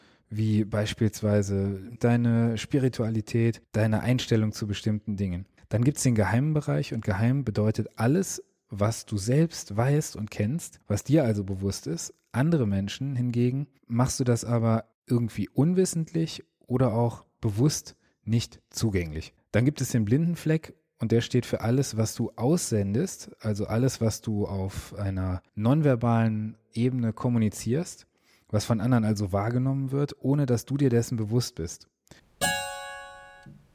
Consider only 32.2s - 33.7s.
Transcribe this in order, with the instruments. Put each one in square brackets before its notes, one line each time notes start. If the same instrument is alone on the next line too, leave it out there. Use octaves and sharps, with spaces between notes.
[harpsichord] C#5 F#5 G#5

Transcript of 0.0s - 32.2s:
wie beispielsweise deine Spiritualität, deine Einstellung zu bestimmten Dingen. Dann gibt es den geheimen Bereich und geheim bedeutet alles, was du selbst weißt und kennst, was dir also bewusst ist. Andere Menschen hingegen machst du das aber irgendwie unwissentlich oder auch bewusst nicht zugänglich. Dann gibt es den blinden Fleck und der steht für alles, was du aussendest, also alles, was du auf einer nonverbalen Ebene kommunizierst was von anderen also wahrgenommen wird, ohne dass du dir dessen bewusst bist.